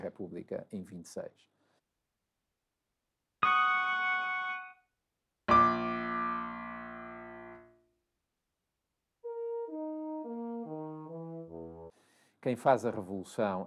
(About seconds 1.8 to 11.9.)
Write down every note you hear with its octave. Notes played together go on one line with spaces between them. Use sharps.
F#5 C#6 D#6
A#1 D6
A#4
D#4
A#3
D#3
E3
E2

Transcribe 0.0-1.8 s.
República em 26.